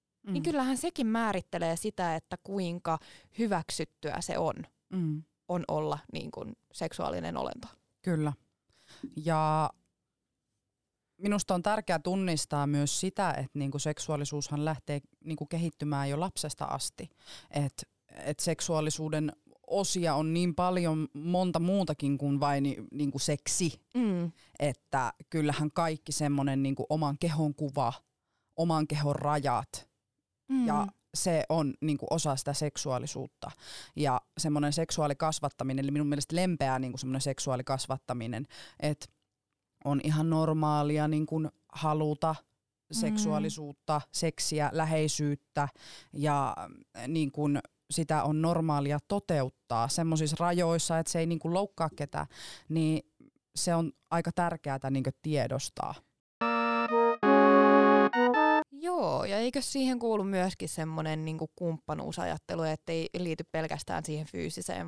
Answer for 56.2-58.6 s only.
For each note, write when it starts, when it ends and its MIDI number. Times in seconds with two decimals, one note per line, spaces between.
56.41 56.86 58
56.41 56.86 74
56.41 56.86 88
56.88 57.09 58
56.88 57.15 75
57.23 58.07 56
57.23 58.05 61
57.23 58.07 66
57.23 58.07 68
58.13 58.30 59
58.13 58.27 78
58.13 58.27 82
58.34 58.60 63
58.34 58.59 69
58.34 58.59 81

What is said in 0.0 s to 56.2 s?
mm. niin kyllähän sekin määrittelee sitä, että kuinka hyväksyttyä se on, mm. on olla niin kuin seksuaalinen olento. Kyllä. Ja minusta on tärkeää tunnistaa myös sitä, että niinku seksuaalisuushan lähtee niinku kehittymään jo lapsesta asti. Että et seksuaalisuuden osia on niin paljon monta muutakin kuin vain niinku seksi. Mm. Että kyllähän kaikki semmoinen niinku oman kehon kuva, oman kehon rajat, Mm. Ja se on niin kuin osa sitä seksuaalisuutta. Ja semmoinen seksuaalikasvattaminen, eli minun mielestä lempeää niin kuin semmoinen seksuaalikasvattaminen, että on ihan normaalia niin kuin haluta seksuaalisuutta, mm. seksiä, läheisyyttä ja niin kuin sitä on normaalia toteuttaa semmoisissa rajoissa, että se ei niin kuin loukkaa ketään, niin se on aika tärkeää niin tiedostaa.